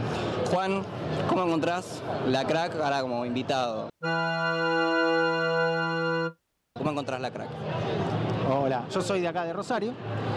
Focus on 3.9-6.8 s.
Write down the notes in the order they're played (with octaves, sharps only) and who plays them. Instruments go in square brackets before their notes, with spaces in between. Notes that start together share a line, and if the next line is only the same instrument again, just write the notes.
[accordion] E3 B4 F6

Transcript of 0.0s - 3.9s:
Juan, ¿cómo encontrás la Crack ahora como invitado?